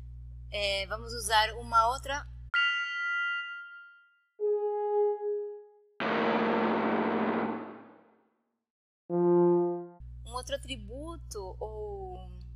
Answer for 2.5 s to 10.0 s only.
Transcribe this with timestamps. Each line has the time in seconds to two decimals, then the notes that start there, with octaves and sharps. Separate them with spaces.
2.54 F6 B6 F7
4.41 G#4
6.01 D#2 A2
9.10 F3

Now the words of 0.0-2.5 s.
É, vamos usar uma outra,